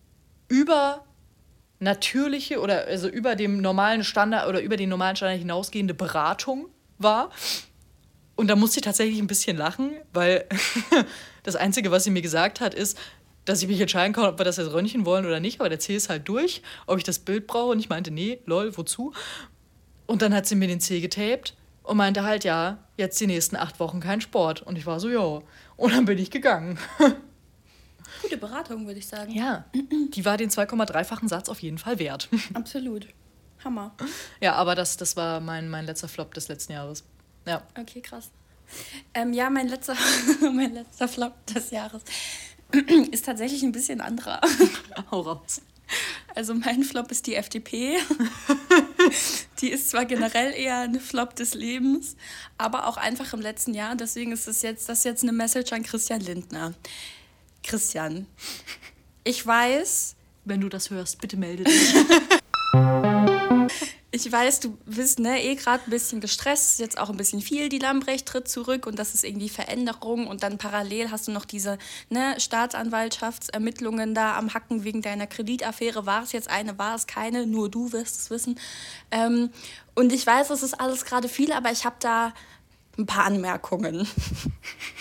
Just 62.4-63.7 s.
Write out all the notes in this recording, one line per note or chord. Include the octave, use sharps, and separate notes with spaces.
E6
C3
G#3
G4
B3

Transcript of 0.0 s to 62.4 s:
übernatürliche oder also über dem normalen Standard oder über den normalen Standard hinausgehende Beratung war. Und da musste ich tatsächlich ein bisschen lachen, weil das Einzige, was sie mir gesagt hat, ist, dass ich mich entscheiden kann, ob wir das jetzt röntgen wollen oder nicht. Aber der C ist halt durch, ob ich das Bild brauche. Und ich meinte, nee, lol, wozu? Und dann hat sie mir den C getaped und meinte halt, ja, jetzt die nächsten acht Wochen kein Sport. Und ich war so, ja. Und dann bin ich gegangen. Gute Beratung, würde ich sagen. Ja, die war den 2,3-fachen Satz auf jeden Fall wert. Absolut. Hammer. Ja, aber das, das war mein, mein letzter Flop des letzten Jahres. Ja. Okay, krass. Ähm, ja, mein letzter, mein letzter Flop des Jahres ist tatsächlich ein bisschen anderer. Hau raus. Also mein Flop ist die FDP. die ist zwar generell eher ein Flop des Lebens, aber auch einfach im letzten Jahr. Deswegen ist das jetzt, das jetzt eine Message an Christian Lindner. Christian, ich weiß, wenn du das hörst, bitte melde dich.